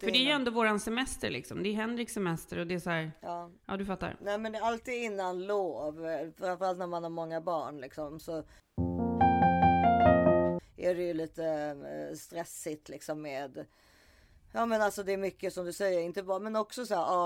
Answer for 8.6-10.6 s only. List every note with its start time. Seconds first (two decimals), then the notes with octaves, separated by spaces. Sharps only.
8.78 F2
8.99 A#3
9.20 F2 G5
9.41 F3 G5
9.62 F2 G5
9.83 A#3 F5
10.00 F5
10.05 F2 D#5
10.26 F3 D#5